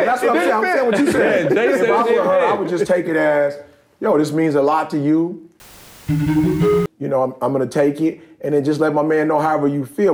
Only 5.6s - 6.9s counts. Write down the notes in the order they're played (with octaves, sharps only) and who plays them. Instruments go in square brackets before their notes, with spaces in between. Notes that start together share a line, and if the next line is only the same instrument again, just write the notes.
[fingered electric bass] D#3 [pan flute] D4
[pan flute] D4
[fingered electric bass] D#3 [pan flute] D#4
[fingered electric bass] F3 [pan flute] F#4
[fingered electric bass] F3 [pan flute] G#4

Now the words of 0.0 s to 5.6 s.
That's what I'm saying. I'm saying what you said. Yeah, if I it were her, I would just take it as, yo, this means a lot to you.